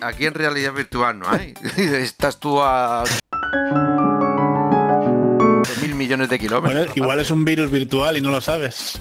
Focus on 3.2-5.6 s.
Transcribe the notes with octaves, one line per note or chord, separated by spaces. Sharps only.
E6
F#6
C#4 G#6
D3 E6
D3
D6
G#3
C#4 C#6
D3 B5
D3 A5
G#3 G#5
D4 F#5
B2
B2
A3 C#6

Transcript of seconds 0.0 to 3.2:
Aquí en realidad virtual no hay. Estás tú a